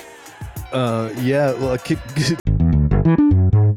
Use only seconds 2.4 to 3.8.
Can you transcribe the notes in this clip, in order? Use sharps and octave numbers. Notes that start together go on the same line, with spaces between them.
G#1
E2
D2
G1
E3
D4
F#2
G#2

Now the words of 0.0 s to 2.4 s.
Uh, yeah, well, a kick,